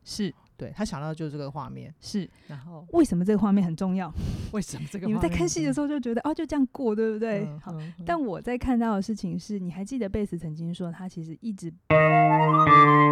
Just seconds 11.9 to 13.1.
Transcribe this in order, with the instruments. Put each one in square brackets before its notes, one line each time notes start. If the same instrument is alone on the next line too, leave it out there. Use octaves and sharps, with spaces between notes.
[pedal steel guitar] D#3 [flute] D#5
[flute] F5
A5
A#5
C6
D6
D#6
[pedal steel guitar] D3 [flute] D6
[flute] C6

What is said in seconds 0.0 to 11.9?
是对他想到的就是这个画面。是，然后为什么这个画面很重要？为什么这个？你们在看戏的时候就觉得哦，就这样过，对不对？嗯、好、嗯，但我在看到的事情是，你还记得贝斯曾经说，他其实一直